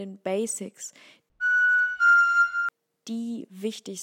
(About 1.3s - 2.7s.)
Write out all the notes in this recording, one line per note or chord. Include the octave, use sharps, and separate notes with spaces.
F#6
F6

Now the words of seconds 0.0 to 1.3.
den Basics,